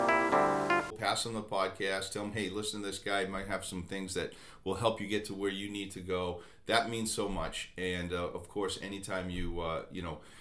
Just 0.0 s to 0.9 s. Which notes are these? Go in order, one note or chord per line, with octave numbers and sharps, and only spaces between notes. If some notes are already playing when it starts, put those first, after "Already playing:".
Already playing: C2 A#2 G3 A#3
E4
D2 D3 G3 C4 E4
F4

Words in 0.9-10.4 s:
Pass on the podcast. Tell them, hey, listen to this guy. He might have some things that will help you get to where you need to go. That means so much. And uh, of course, anytime you uh, you know